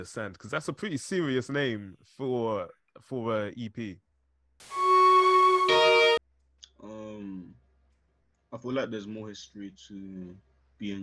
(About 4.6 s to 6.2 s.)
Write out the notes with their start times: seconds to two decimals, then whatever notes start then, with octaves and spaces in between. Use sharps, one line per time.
4.75 F#4 C#6
5.70 A#4 D#5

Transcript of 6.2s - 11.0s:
Um, I feel like there's more history to being